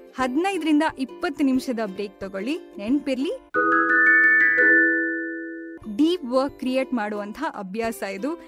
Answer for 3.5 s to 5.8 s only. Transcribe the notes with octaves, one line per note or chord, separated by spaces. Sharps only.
E4 G#4 B4 D#6 F#6
E6 G#6
F#6 A6
A6 C#7
A6 C#7
G#6 B6
E4 G#4 B4 F#6 A6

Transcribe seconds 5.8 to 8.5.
ಡೀಪ್ ವರ್ಕ್ ಕ್ರಿಯೇಟ್ ಮಾಡುವಂತಹ ಅಭ್ಯಾಸ ಇದು.